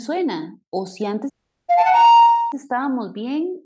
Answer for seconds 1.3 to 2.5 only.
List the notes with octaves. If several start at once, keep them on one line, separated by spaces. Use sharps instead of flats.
F5
A5
F#5
A#5